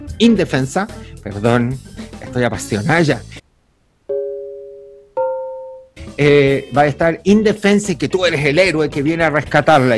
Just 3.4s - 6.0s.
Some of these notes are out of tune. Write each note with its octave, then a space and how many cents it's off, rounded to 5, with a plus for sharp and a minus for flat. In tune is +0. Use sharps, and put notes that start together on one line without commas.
G#4 -40 C#5 +20
C5 +0 A#5 -40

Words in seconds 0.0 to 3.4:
indefensa, perdón, estoy apasionada ya,